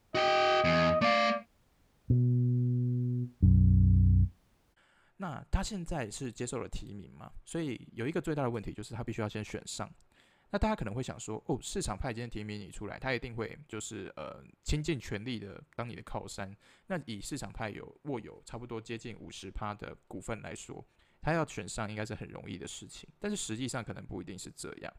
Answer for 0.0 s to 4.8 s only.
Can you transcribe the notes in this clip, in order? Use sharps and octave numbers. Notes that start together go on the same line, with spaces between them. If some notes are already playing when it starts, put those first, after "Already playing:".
F#4 D#5 G5
E2
A3 D5 F5
B2
B1 F#2